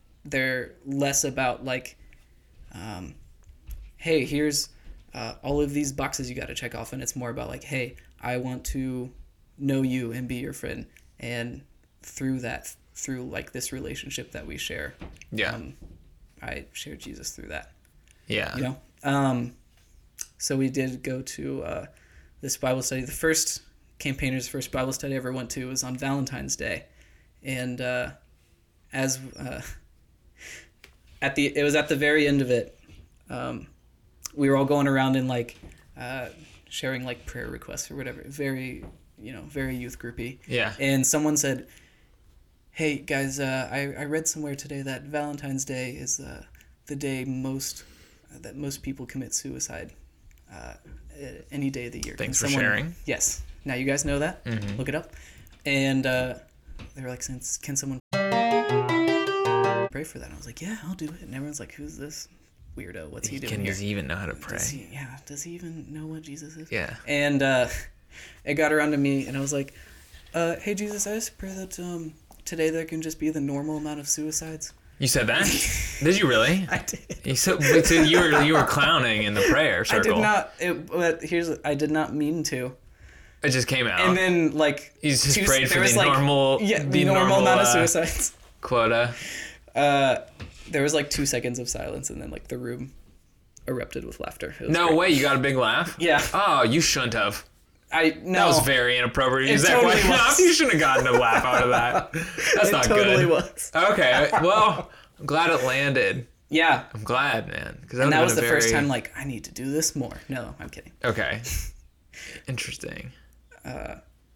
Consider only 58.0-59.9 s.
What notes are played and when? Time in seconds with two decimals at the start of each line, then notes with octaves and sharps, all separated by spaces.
58.13 G3
58.32 A#3
58.51 G#4
58.69 B2
58.89 E4
59.08 G4
59.27 G4
59.45 A#2
59.64 G3